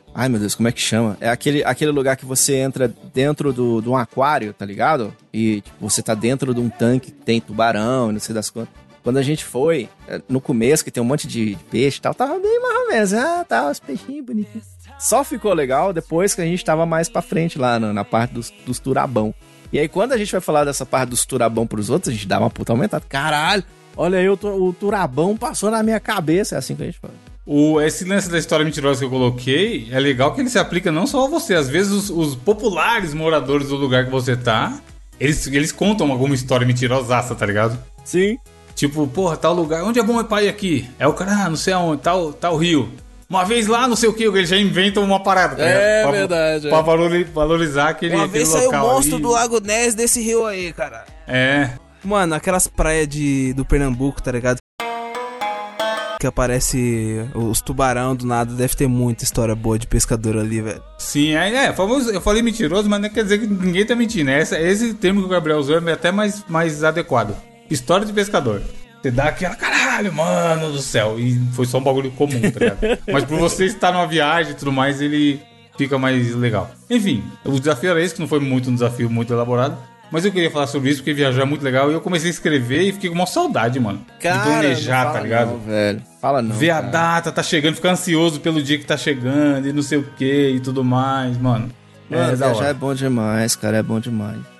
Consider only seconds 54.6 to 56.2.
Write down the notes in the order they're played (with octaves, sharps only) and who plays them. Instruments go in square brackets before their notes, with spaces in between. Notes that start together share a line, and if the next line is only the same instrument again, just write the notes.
[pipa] A#3
B3
G#3
A3
D#5